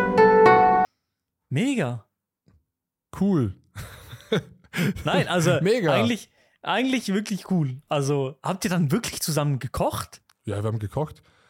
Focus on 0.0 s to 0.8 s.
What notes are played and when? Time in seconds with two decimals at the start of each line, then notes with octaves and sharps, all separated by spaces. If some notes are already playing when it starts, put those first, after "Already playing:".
Already playing: G2 F#3 B3 B4
0.18 A4
0.46 F#4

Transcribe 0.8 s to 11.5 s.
Mega. cool. Nein, also Mega. eigentlich, eigentlich wirklich cool. Also habt ihr dann wirklich zusammen gekocht? Ja, wir haben gekocht.